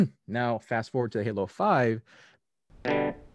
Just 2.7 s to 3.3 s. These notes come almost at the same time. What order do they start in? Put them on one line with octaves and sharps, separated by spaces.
B2 D3 G3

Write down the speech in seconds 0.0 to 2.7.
Now fast forward to halo 5